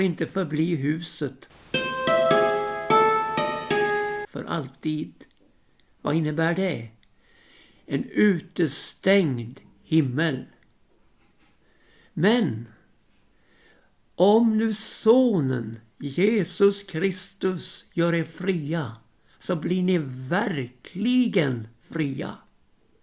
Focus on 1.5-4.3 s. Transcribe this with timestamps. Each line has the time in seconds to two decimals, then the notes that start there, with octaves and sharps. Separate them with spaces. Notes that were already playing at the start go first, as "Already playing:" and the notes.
1.74 C5
2.07 E5
2.31 G#4
2.90 A4
3.37 D#5
3.70 G#4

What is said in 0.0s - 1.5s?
inte förbli huset